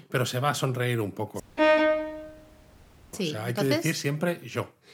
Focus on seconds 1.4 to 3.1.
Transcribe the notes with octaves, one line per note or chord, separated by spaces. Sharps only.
D#4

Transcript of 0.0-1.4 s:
pero se va a sonreír un poco.